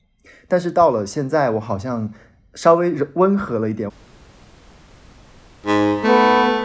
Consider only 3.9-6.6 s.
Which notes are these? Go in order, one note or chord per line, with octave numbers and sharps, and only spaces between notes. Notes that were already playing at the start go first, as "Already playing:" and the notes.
G#2
A3 B3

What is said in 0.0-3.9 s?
但是到了现在，我好像稍微温和了一点。